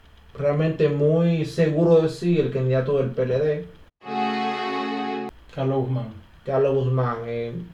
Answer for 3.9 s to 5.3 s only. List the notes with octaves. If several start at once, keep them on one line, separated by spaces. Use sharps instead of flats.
C#3 A3 F#4 G#4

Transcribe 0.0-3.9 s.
realmente muy seguro de sí el candidato del PLD.